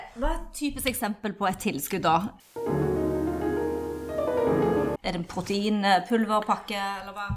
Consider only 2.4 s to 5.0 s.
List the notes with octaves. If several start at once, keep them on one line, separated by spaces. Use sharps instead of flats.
A#4
D#2 D3 F#3 G#4
F#4
D#4
D#4
F4
G#4
A#4
D#5
D5
B4
A#4
D2 D3 F3 G#4
G#4
D4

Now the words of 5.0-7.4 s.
Er det en proteinpulverpakke, eller hva?